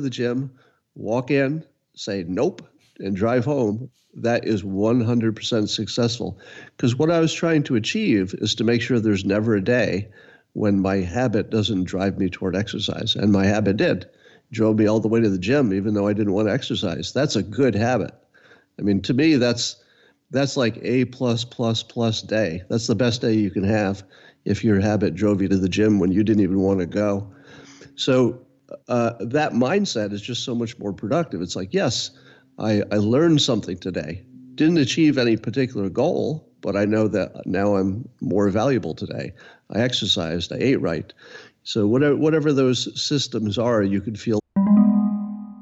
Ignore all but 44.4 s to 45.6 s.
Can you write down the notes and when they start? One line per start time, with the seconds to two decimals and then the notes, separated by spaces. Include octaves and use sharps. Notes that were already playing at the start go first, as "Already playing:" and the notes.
44.56 G3
44.67 G#3
44.77 B3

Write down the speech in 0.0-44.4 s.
the gym, walk in, say nope, and drive home, that is 100% successful. Because what I was trying to achieve is to make sure there's never a day when my habit doesn't drive me toward exercise. And my habit did. Drove me all the way to the gym, even though I didn't want to exercise. That's a good habit. I mean, to me, that's that's like a plus plus plus day. That's the best day you can have if your habit drove you to the gym when you didn't even want to go. So uh, that mindset is just so much more productive. It's like, yes, I, I learned something today. Didn't achieve any particular goal, but I know that now I'm more valuable today. I exercised, I ate right. So whatever whatever those systems are, you could feel